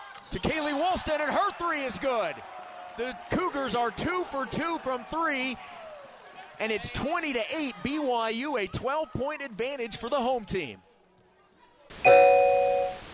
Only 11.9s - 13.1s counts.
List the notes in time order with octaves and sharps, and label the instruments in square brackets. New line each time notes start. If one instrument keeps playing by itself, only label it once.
[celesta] B4 C#5 F#5 D#7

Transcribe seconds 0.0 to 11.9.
to Kaylee Woolston, and her three is good. The Cougars are two for two from three, and it's 20 to 8 BYU, a 12 point advantage for the home team.